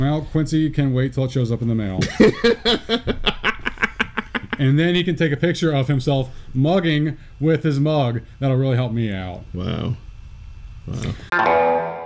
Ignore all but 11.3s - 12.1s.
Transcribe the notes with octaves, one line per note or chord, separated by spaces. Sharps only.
F3
A2
E2